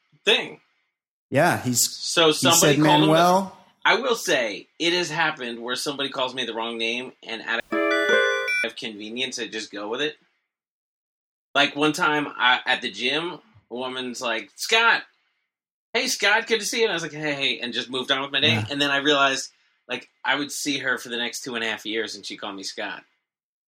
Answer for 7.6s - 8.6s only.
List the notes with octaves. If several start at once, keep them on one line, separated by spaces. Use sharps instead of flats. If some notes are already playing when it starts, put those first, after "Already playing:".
E4 G#4 D5
F#6 B6
A#4 C5 F#6
D7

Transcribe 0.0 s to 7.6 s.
thing. Yeah, he's So he somebody said called him. Manuel. I will say it has happened where somebody calls me the wrong name, and out